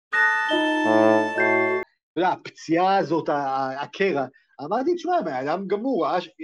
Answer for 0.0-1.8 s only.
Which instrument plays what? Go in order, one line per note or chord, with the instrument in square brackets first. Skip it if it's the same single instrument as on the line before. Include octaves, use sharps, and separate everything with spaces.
[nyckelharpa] A4 A5 [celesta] D#6 F#6 A#6
[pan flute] D#4 [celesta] F4 D#5 G7
[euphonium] A2
[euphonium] A2 [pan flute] F#4 [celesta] D#5 G6 C7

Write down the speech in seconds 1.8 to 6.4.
הפציעה הזאת, הקרע, אמרתי, תשמע, בן אדם גמור,